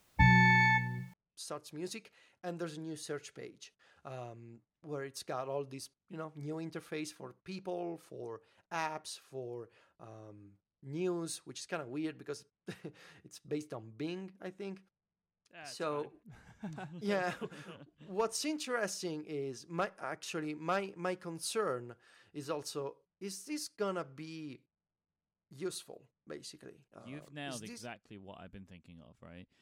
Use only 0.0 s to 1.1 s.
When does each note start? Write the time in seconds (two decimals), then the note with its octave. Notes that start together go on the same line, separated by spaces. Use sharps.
0.19 B2 F#3 A5 C#7